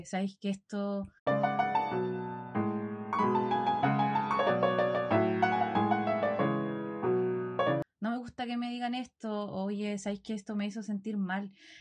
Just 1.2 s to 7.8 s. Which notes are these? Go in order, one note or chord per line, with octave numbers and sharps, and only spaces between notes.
C#3 G#3 D5
F#5
F#5
A5
B2 F#3
A2 G#3
C#6
B2 G#3 B5
A5
G#5
G#5
C#3 G#3 F#5
G#5
A5
C#6
C#5
B2 F#3 D5
C#5
D5
D5
A2 F#3 E5
F#5
G#5
F#5
A2 G#3 G#5
F#5
E5
D5
C#3 E3 G#3 C#5
B2 F#3
C#5
C#3 E3 D5